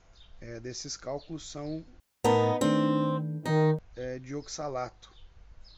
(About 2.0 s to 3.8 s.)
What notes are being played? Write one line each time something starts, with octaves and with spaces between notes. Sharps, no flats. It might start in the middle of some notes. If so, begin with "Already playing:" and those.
A2 B3 D#4 A#4 A5
D#3 A3 C4 D4
D#3 D#4